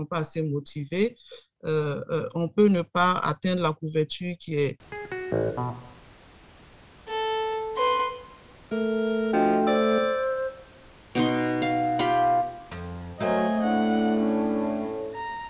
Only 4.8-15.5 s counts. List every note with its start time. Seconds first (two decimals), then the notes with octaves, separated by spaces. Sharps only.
4.92 G#4
5.12 F#4
5.32 A1
5.57 B2
7.09 A4
7.77 B4 C6
8.71 A3 A#4
9.33 F3 D4 F#4 D#5 G5
9.67 C5 D5 E6
11.15 B2 D#4 C6
11.62 F5
11.99 F4 G4 G5 B5
12.71 F2
13.20 F#3 A3 A#3 C4 D#5 G#5
13.63 A2 D4 F#5
14.21 C#4
15.15 A#5